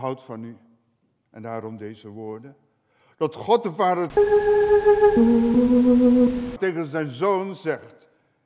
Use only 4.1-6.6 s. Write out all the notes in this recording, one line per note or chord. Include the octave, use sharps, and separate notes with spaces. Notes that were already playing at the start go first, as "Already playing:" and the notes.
G#4
A#3
B3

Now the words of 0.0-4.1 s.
houdt van u. En daarom deze woorden. Dat God de Vader